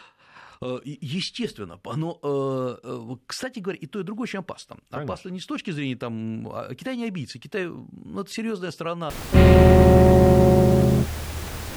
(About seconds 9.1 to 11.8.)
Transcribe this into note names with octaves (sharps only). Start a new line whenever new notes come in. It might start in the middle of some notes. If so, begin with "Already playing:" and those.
D#1 C3 F3 F#3 G#3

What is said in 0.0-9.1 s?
Э, естественно, но, э, э, кстати говоря, и то, и другое очень опасно. Конечно. Опасно не с точки зрения, там, а, Китай не обидится, Китай, ну, это серьезная страна,